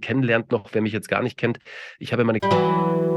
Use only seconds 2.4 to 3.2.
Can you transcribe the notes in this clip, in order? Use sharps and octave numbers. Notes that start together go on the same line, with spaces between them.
G3
E3 F#3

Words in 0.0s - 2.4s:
kennenlernt noch, wer mich jetzt gar nicht kennt. Ich habe meine